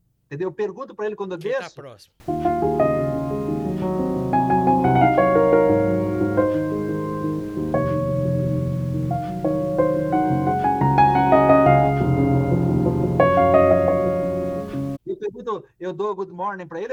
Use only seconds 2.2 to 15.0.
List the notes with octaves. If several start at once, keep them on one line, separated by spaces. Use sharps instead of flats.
D#2 F4
D#2 F4
D#2 G#4
C#3 D#5
C#3
C#3
G#3
D#2
F#3
F#3
C4
C3
C3 G#5
F#3 G#5
C4 G#5
C2 F#5
F#5
D#4 F5
F#3 C#5
D#4 A#4
D#4 A#4
G#2
F#3
F#3
G#2
D#4 C5
D#3
G#3
D#3
G#3
D#3
D#3
D#2
F1 C#5
D#2
F1
F1
D#2
F1
D#2
D#3
D#3 F5
F#3
D#3 C#5
D#3
D#3 C5
D#3
D#3 F#5
F#1
G#3 F#5
C#4 G#5
C#2 A#5
C#4 G#5
C#4 F#5
C#3 D#5
C#4 D#5
C#2 F5
C#3
F1
C#3
C#3
F3
D#2
F3
F3
F#2 C#5
F#2 F5
F#2 D#5
F3 D#5
F#2 C#5
F3
F#2
F#2
G#3
C#3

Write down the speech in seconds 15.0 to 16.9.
Eu pergunto, eu dou good morning para ele.